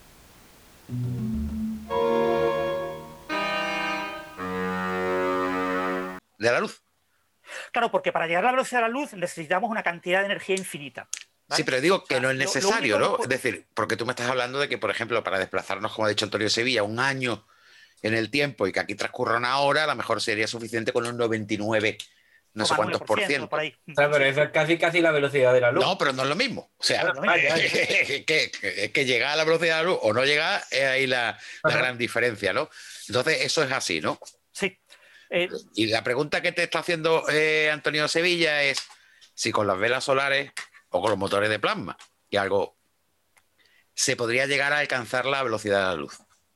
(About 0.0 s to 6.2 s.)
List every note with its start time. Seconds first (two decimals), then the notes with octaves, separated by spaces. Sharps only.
0.89 B2
1.03 F#2
1.18 A3
1.33 D2
1.48 A3
1.90 D#2 F4 A#4 C#5 A#5 B5
3.30 E3 G3 D#4
4.38 F#2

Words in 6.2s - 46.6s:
de la luz. Claro, porque para llegar a la velocidad de la luz necesitamos una cantidad de energía infinita. Sí, pero digo que no es necesario, ¿no? Es decir, porque tú me estás hablando de que, por ejemplo, para desplazarnos, como ha dicho Antonio Sevilla, un año en el tiempo y que aquí transcurra una hora, a lo mejor sería suficiente con un 99 no sé cuántos por ciento. pero eso es casi casi la velocidad de la luz. No, pero no es lo mismo. O sea, es que, que, llegar a la velocidad de la luz o no llega es ahí la, gran diferencia, ¿no? Entonces, eso es así, ¿no? Eh, y la pregunta que te está haciendo eh, Antonio Sevilla es si con las velas solares o con los motores de plasma, y algo se podría llegar a alcanzar la velocidad de la luz.